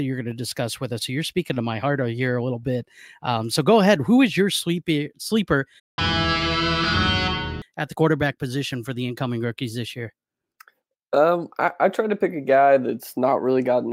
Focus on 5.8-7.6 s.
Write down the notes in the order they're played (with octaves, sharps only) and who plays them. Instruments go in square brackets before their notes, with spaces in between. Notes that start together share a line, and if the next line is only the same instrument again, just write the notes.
[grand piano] E1 D#2 D#3 G#3 D#4 [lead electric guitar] E3
[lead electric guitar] G#3
[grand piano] E1 D#2 D#3 G#3 D#4 [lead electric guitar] F#3